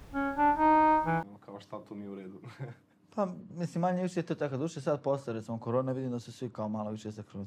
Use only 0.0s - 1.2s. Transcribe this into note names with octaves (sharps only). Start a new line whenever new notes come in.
C#4
D4
D#4
E3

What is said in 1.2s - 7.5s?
Ono, kao, šta tu nije u redu? pa, mislim, manje više je to tako. Duše sad posle, recimo, korona, vidim da su svi kao malo više zakrenuli.